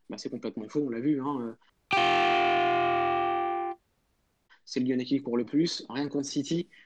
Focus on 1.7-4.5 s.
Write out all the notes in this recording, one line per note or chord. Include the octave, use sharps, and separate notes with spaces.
F4 G4